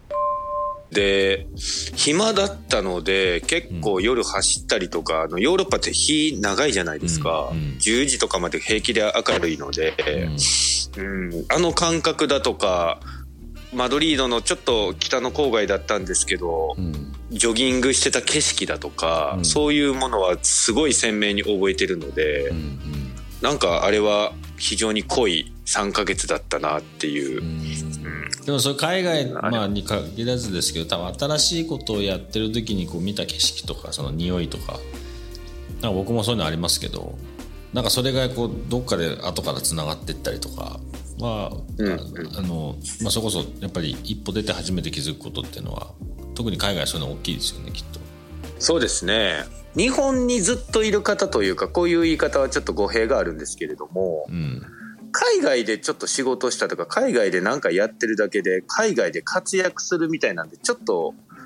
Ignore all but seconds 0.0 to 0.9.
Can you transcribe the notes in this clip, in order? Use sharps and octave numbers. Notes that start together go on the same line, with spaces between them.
D5 C6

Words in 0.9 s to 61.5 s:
で暇だったので結構夜走ったりとか、あのヨーロッパって日長いじゃないですか、うんうん。10時とかまで平気で明るいので、うん、あの感覚だとかマドリードのちょっと北の郊外だったんですけど、うんジョギングしてた景色だとか、うん。そういうものはすごい鮮明に覚えてるので、うんうん。なんかあれは非常に濃い3ヶ月だったなっていう、でもそれ海外、まあ、に限らずですけど多分新しいことをやってる時にこう見た景色とかその匂いとか。なんか僕もそういうのありますけどなんかそれがこうどっかで後からつながっていったりとか。は、うんああのまあ、それこそやっぱり一歩出て初めて気づくことっていうのは特に海外はそういうの大きいですよねきっと。そうですね。日本にずっといる方というかこういう言い方はちょっと語弊があるんですけれどもうん海外でちょっと仕事したとか海外で何かやってるだけで海外で活躍するみたいなんでちょっと